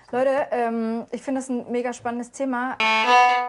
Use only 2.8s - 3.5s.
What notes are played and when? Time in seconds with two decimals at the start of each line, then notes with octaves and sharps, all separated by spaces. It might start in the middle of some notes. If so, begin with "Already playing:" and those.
Already playing: A3
3.05 B3